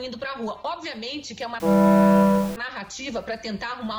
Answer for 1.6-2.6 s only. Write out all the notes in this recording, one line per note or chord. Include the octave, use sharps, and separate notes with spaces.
E3 G3